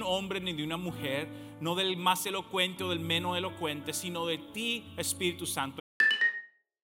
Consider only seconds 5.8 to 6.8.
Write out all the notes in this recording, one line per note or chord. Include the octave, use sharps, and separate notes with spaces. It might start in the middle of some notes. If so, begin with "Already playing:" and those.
A6
F#7
A#6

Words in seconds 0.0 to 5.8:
hombre ni de una mujer, no del más elocuente o del menos elocuente, sino de ti, Espíritu Santo.